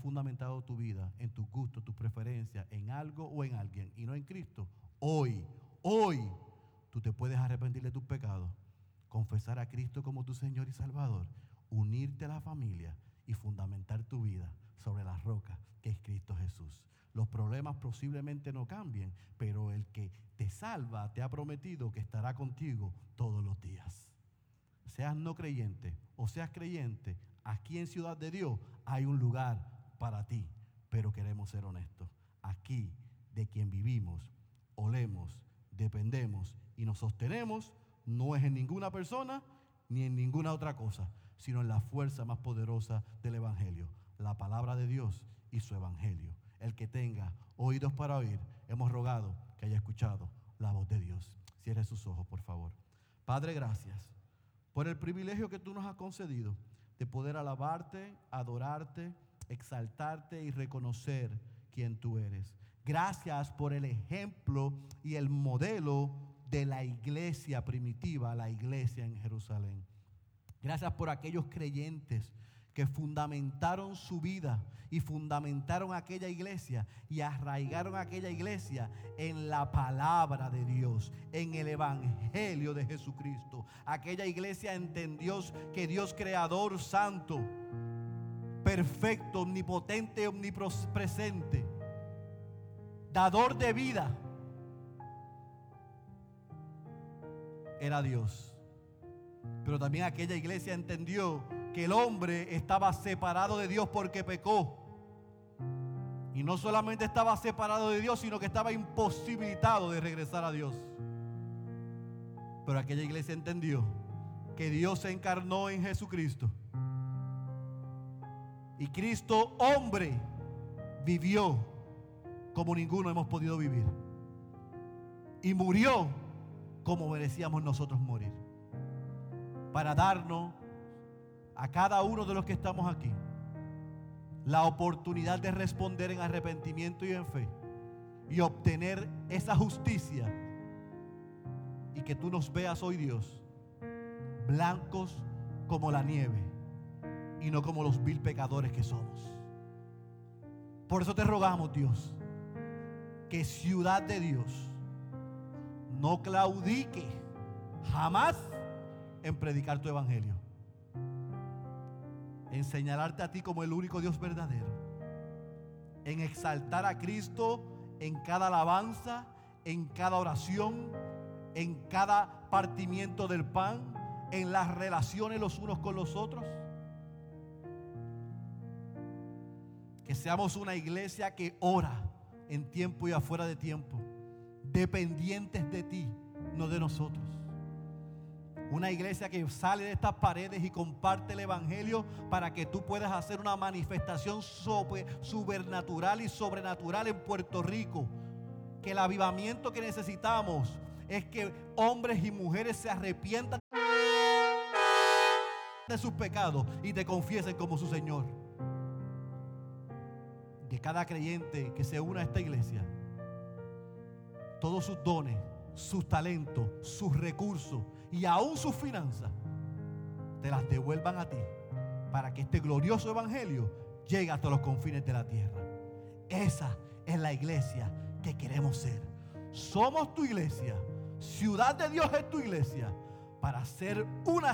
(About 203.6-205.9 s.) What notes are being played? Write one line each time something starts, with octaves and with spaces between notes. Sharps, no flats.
B3 A#4
G4 A4 B4 D#5 G#5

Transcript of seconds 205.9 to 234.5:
de sus pecados y te confiesen como su Señor. Que cada creyente que se una a esta iglesia, todos sus dones, sus talentos, sus recursos y aún sus finanzas, te las devuelvan a ti para que este glorioso evangelio llegue hasta los confines de la tierra. Esa es la iglesia que queremos ser. Somos tu iglesia. Ciudad de Dios es tu iglesia para ser una